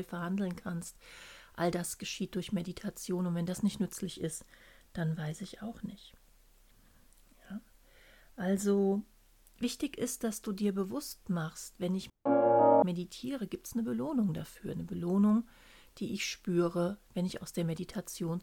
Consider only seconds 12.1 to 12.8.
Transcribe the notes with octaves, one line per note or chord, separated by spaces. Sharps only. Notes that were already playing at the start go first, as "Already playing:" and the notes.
A#2 C#4
A#2
A#2 D#4